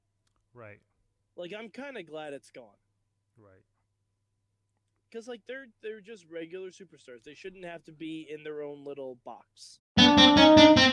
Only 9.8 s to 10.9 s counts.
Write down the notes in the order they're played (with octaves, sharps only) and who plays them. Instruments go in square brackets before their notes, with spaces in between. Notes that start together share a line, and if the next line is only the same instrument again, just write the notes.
[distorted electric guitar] B3 [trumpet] D4
[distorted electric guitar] C4
[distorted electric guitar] C#4 [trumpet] D#4
[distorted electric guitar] D4
C4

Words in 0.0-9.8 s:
right, Like, I'm kind of glad it's gone. right. Because, like, they're, they're just regular superstars. They shouldn't have to be in their own little box.